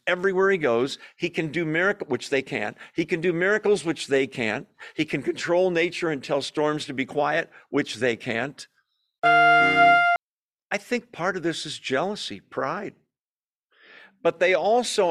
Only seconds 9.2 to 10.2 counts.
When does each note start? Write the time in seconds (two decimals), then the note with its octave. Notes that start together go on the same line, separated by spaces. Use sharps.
9.23 D#3 F5
9.60 F#2